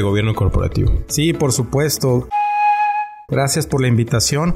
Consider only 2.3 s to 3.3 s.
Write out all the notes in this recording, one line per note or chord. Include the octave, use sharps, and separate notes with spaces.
G#5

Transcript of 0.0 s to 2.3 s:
gobierno corporativo. Sí, por supuesto.